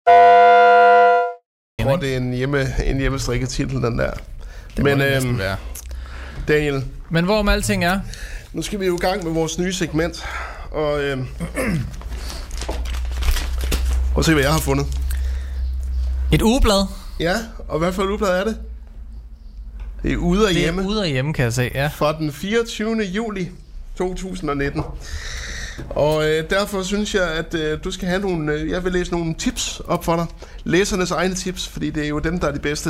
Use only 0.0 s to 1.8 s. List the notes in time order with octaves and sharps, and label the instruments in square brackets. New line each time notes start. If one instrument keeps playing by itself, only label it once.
[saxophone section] B4 F5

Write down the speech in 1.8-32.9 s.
Jeg tror, ikke? det er en, hjemme, en hjemmestrikket titel, den der. Det Men øhm, være. Daniel, Men hvorom alting er, nu skal vi jo i gang med vores nye segment. Og, øhm, og se, hvad jeg har fundet. et ugeblad. Ja, og hvad for et ugeblad er det? Det er ude af Det hjemme. er ude af hjemme, kan jeg se. Ja. fra den 24. juli 2019. Og øh, derfor synes jeg, at øh, du skal have nogle... Øh, jeg vil læse nogle tips op for dig. Læsernes egne tips, fordi det er jo dem, der er de bedste.